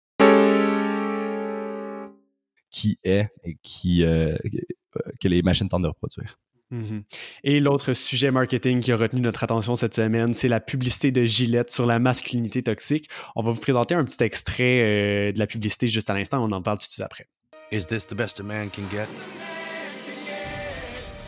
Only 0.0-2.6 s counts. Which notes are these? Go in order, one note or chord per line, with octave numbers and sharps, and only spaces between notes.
G#3 C#4 G4 A4 C#5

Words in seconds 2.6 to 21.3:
qui est et qui euh, que les machines tentent de reproduire. Mhm. Et l'autre sujet marketing qui a retenu notre attention cette semaine, c'est la publicité de Gillette sur la masculinité toxique. On va vous présenter un petit extrait euh, de la publicité juste à l'instant, on en parle tout de suite après. Is this the best a man can get?